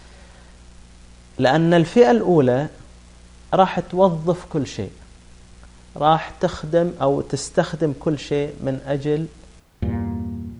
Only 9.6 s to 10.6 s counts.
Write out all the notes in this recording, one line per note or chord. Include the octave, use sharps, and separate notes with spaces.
E2 G2 A#2